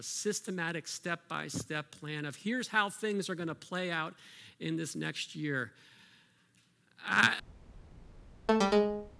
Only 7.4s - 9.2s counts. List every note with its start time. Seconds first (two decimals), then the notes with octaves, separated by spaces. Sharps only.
8.49 A3
8.60 G3
8.72 G#3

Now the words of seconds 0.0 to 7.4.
systematic step by step plan of here's how things are going to play out in this next year. I,